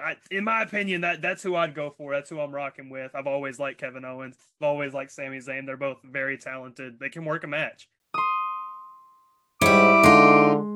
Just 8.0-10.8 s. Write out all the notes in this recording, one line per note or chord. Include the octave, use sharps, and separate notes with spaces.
C6 D#6
G#2 G3 E4 C#5 D6
D3 G#3 D#4 F4 C6 C7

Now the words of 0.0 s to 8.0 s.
I, in my opinion, that that's who I'd go for. That's who I'm rocking with. I've always liked Kevin Owens. I've always liked Sami Zayn. They're both very talented. They can work a match.